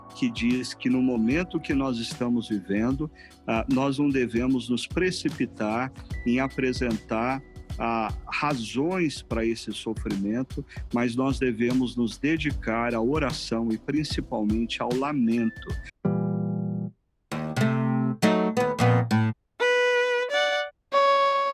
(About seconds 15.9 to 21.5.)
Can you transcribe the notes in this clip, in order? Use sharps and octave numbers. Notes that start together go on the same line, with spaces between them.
A#2 E3 G3
D#2
C3 A3
F#3 A3 D#4
D#2 B3
F2 A#2 B3
A2
B4
D5 F#5
C#5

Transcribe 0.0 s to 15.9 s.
que diz que no momento que nós estamos vivendo, uh, nós não devemos nos precipitar em apresentar uh, razões para esse sofrimento, mas nós devemos nos dedicar à oração e principalmente ao lamento,